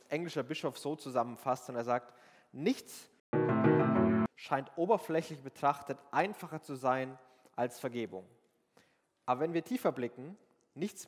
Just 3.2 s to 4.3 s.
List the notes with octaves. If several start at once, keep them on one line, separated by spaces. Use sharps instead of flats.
B2 D#3
A2 C3
B2 D#3
A2 C3
F#2 A2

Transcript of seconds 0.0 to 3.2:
englischer Bischof so zusammenfasst. Und er sagt, nichts